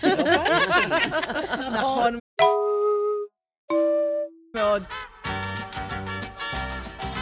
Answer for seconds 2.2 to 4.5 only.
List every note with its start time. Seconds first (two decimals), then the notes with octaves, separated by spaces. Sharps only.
2.39 G#4 E5 F#5 B5
3.70 E4 D5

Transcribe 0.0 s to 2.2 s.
זה לא בעיה שלי. נכון